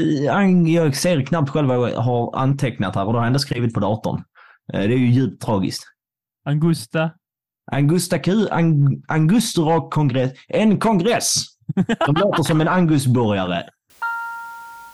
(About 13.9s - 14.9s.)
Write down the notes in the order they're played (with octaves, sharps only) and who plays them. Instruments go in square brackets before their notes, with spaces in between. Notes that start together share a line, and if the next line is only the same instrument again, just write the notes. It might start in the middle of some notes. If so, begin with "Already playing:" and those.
[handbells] A#5 F6